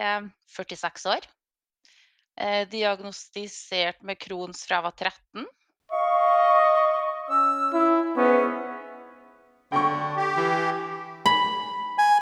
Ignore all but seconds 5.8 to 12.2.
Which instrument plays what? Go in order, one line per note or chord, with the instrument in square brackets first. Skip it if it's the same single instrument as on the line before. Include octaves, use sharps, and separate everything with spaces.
[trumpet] D#5 [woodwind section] F5 C#6
[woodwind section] C#4 E6
[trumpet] E4
[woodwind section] G#2 C#4 E5 [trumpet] B3
[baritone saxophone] D3 [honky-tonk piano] G5 C#6
[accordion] G4
[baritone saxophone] E3
[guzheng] B5
[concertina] G#5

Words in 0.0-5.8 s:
er 46 år. Eh, diagnostisert med Crohns fra jeg var 13.